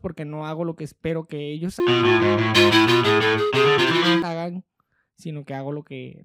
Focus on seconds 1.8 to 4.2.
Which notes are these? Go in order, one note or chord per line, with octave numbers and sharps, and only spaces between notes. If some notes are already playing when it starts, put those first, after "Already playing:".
Already playing: F4
B2
A2
G#2
A2
G#2 F4
A2 E4
B2 F4
A2 G#4
A2 A4
G#4
C3 G#4
D3
C3 F4
E4
E3 F4
F3 E4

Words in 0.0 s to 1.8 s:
porque no hago lo que espero que ellos